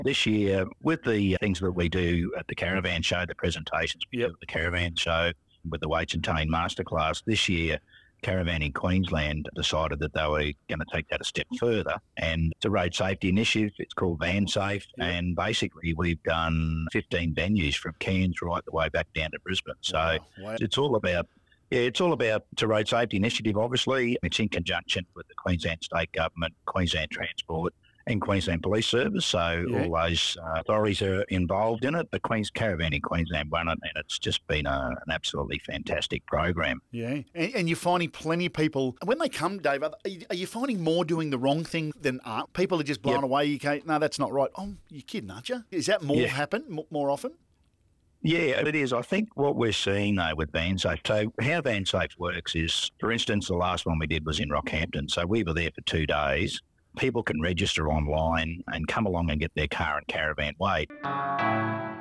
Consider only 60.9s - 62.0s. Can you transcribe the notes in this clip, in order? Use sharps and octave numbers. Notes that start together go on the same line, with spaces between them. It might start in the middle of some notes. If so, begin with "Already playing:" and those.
Already playing: D4
C#3 F#3
A2 F#3 E4